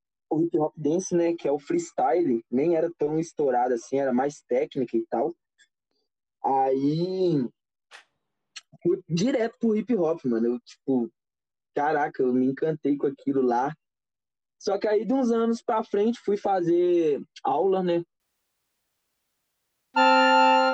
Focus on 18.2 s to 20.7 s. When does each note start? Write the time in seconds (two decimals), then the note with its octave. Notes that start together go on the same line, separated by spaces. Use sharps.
19.96 C4 A5 F6